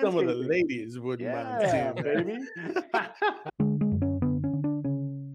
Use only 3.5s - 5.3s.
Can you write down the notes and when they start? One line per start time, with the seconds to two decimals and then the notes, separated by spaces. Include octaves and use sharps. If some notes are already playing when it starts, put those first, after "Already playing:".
3.60 D3 G#3
3.81 G#3
3.92 F#2
4.02 C#4
4.22 D3 B3
4.44 C#4
4.53 D3
4.64 D4
4.85 C#3 C#4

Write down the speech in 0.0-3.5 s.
some of the ladies wouldn't mind Yeah, seeing that.